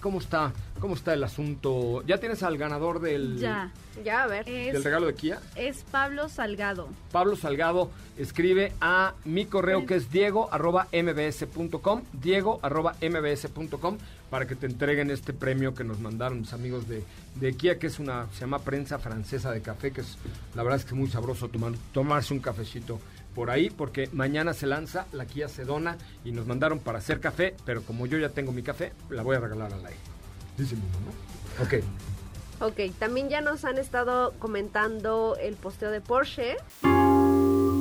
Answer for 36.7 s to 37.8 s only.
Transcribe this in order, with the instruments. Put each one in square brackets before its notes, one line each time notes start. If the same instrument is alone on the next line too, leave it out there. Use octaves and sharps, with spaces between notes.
[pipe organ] F#2 G4 [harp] C#4 F4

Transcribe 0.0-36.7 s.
¿Cómo está? ¿Cómo está el asunto? ¿Ya tienes al ganador del Ya, Ya, a ver. del regalo de Kia? Es Pablo Salgado. Pablo Salgado escribe a mi correo que es diego arroba mbs.com, diego arroba mbs.com para que te entreguen este premio que nos mandaron mis amigos de, de Kia, que es una, se llama prensa francesa de café, que es, la verdad es que es muy sabroso tomar, tomarse un cafecito por ahí, porque mañana se lanza la Kia Sedona y nos mandaron para hacer café, pero como yo ya tengo mi café, la voy a regalar al aire. Dice mi ¿no? Ok. Ok, también ya nos han estado comentando el posteo de Porsche,